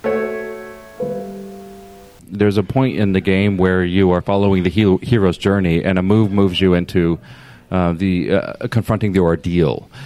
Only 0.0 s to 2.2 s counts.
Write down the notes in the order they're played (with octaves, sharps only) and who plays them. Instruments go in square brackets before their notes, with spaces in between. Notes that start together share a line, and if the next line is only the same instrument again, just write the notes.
[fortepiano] A3 C#5 [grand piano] F#4 C5
[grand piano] G3 B4 F5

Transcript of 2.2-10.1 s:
there's a point in the game where you are following the hero, hero's journey, and a move moves you into uh, the uh, confronting the ordeal.